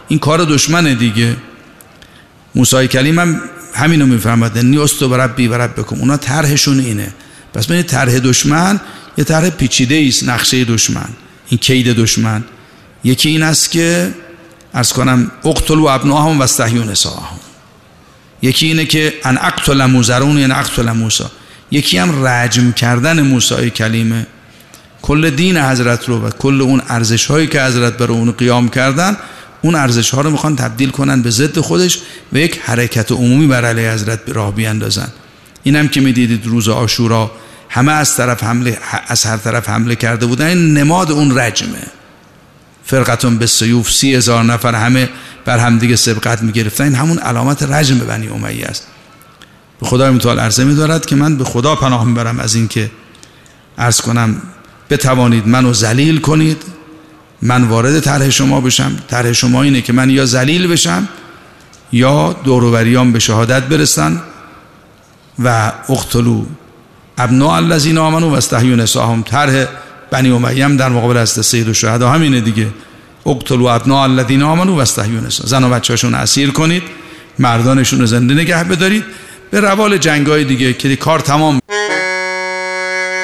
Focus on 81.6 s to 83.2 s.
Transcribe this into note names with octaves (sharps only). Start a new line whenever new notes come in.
G#3
D#3 F#3